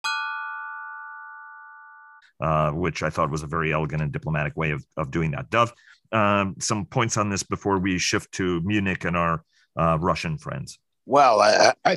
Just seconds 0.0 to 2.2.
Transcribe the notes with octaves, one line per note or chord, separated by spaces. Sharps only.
A5 D6 F6 F#6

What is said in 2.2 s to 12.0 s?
uh, which I thought was a very elegant and diplomatic way of of doing that. Dov, um, some points on this before we shift to Munich and our uh, Russian friends. Well, I, I